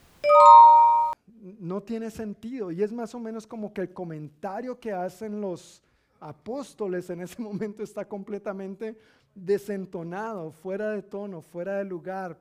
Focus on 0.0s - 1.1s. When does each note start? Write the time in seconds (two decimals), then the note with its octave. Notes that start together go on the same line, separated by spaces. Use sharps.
0.24 D5
0.29 D#6
0.35 A#5
0.40 C6
0.46 A#5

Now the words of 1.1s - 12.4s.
No tiene sentido. Y es más o menos como que el comentario que hacen los apóstoles en ese momento está completamente desentonado, fuera de tono, fuera de lugar.